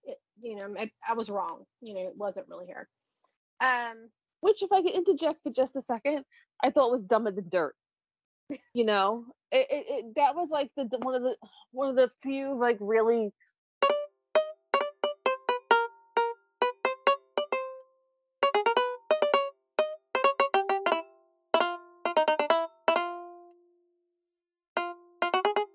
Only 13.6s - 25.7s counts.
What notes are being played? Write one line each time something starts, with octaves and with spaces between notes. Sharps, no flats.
C#5
D5
D#5
C#5
D5
D5
C5
B4
A#4
A#4
B4
C5
C#5
D5
C5
C#5
G#4
A#4
B4
D#5
D5
C#5
D#5
C5
C#5
C#5
G4
G4
F4
E4
E4
F4
F4
D#4
D#4
D4
E4
E4
F4
F4
F4
F#4
G#4
G#4